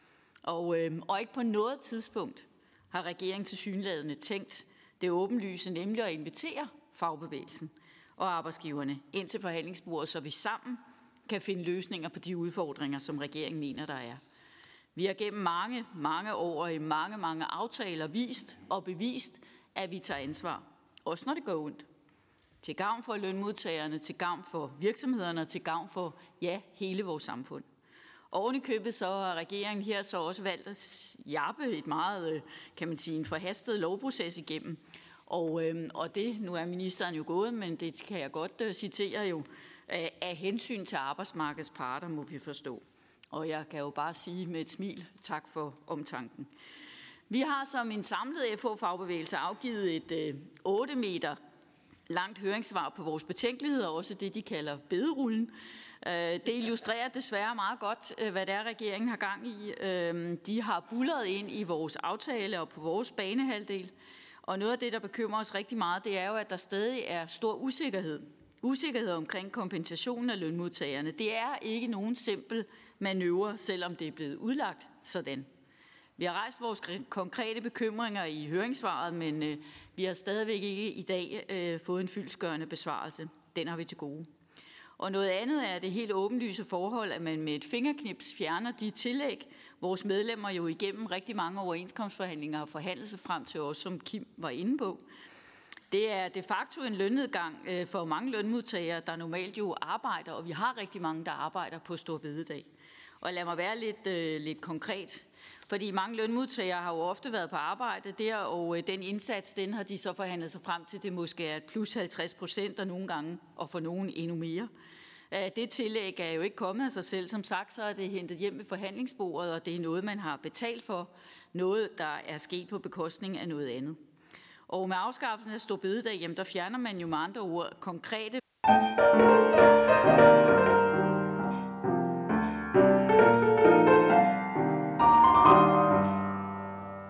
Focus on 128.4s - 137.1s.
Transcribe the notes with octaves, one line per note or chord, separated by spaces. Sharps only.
A5
A2 D#5 G5
A#4 D5
A3 D4
A#4
A4 C5
D#5
D2 A#4 D5
C5 D#5
C3 D#3 A#3 D#5
A#4 D5
G2 A#4
C5
A#4
D#3 G3
C2
C3 F3
D2
C3 G3 D4
A4
A#2 A#4
A4
A4
F3 A#3 D#4 A#4
A4 C5
C2 F5 A5
C3 D#3 G3
D#2 A#5 D6
A#5
C6
D6
D#3 G3 D4 C6 D#6
G2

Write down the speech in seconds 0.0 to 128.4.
Og, øh, og ikke på noget tidspunkt har regeringen til synlædende tænkt det åbenlyse, nemlig at invitere fagbevægelsen og arbejdsgiverne ind til forhandlingsbordet, så vi sammen kan finde løsninger på de udfordringer, som regeringen mener, der er. Vi har gennem mange, mange år i mange, mange aftaler vist og bevist, at vi tager ansvar, også når det går ondt. Til gavn for lønmodtagerne, til gavn for virksomhederne og til gavn for, ja, hele vores samfund. Og oven i købet så har regeringen her så også valgt at jappe et meget, øh, kan man sige, en forhastet lovproces igennem. Og, øh, og det, nu er ministeren jo gået, men det kan jeg godt uh, citere jo, af hensyn til arbejdsmarkedets parter, må vi forstå. Og jeg kan jo bare sige med et smil, tak for omtanken. Vi har som en samlet FH-fagbevægelse afgivet et øh, 8 meter langt høringssvar på vores betænkeligheder, også det, de kalder bederullen. Øh, det illustrerer desværre meget godt, øh, hvad det er, regeringen har gang i. Øh, de har bullet ind i vores aftale og på vores banehalvdel. Og noget af det, der bekymrer os rigtig meget, det er jo, at der stadig er stor usikkerhed. Usikkerhed omkring kompensationen af lønmodtagerne. Det er ikke nogen simpel manøvre, selvom det er blevet udlagt sådan. Vi har rejst vores konkrete bekymringer i høringssvaret, men øh, vi har stadigvæk ikke i dag øh, fået en fyldsgørende besvarelse. Den har vi til gode. Og noget andet er det helt åbenlyse forhold, at man med et fingerknips fjerner de tillæg, vores medlemmer jo igennem rigtig mange overenskomstforhandlinger har forhandlet sig frem til os, som Kim var inde på. Det er de facto en lønnedgang øh, for mange lønmodtagere, der normalt jo arbejder, og vi har rigtig mange, der arbejder på Stor Bededag. Og lad mig være lidt, øh, lidt konkret. Fordi mange lønmodtagere har jo ofte været på arbejde der, og øh, den indsats, den har de så forhandlet sig frem til, det måske er plus 50 procent, og nogle gange, og for nogen endnu mere. Øh, det tillæg er jo ikke kommet af sig selv. Som sagt, så er det hentet hjem ved forhandlingsbordet, og det er noget, man har betalt for. Noget, der er sket på bekostning af noget andet. Og med afskaffelsen af Stor Bededag, jamen, der fjerner man jo med andre ord konkrete